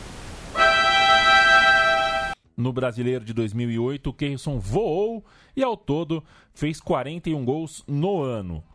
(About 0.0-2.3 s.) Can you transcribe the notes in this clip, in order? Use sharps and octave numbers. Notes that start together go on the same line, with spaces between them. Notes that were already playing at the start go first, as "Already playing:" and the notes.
E5 G5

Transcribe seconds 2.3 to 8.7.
No Brasileiro de 2008, Keirson voou e ao todo fez 41 gols no ano.